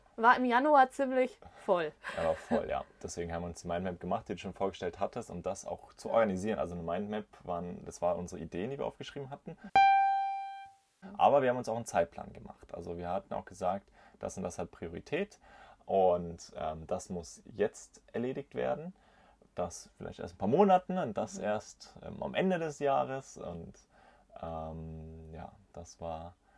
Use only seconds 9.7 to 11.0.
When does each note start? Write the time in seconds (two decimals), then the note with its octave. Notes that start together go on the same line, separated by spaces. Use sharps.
9.76 G5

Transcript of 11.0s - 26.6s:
Aber wir haben uns auch einen Zeitplan gemacht. Also wir hatten auch gesagt, das und das hat Priorität und ähm, das muss jetzt erledigt werden. Das vielleicht erst ein paar Monaten und das erst ähm, am Ende des Jahres. Und ähm, ja, das war